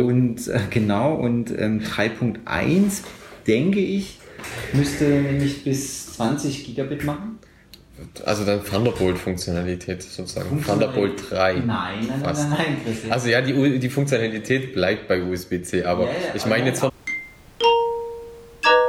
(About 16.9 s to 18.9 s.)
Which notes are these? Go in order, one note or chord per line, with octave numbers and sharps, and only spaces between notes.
C7
A#4 A#5
B4 D#5 A#5 D6 G#6 E7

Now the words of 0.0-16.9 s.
Und äh, genau, und ähm, 3.1, denke ich, müsste nämlich bis 20 Gigabit machen. Also dann Thunderbolt-Funktionalität sozusagen. Thunderbolt 3. Nein, nein, fast. nein, nein, Chris. Also ja, die, die Funktionalität bleibt bei USB-C, aber ja, ja, ich meine jetzt von